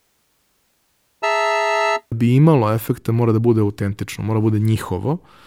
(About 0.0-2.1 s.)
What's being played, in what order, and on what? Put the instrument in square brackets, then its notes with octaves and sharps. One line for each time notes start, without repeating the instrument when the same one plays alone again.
[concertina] G#4 E5 A5 A#5 E6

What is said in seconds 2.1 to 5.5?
bi imalo efekta mora da bude autentično, mora da bude njihovo,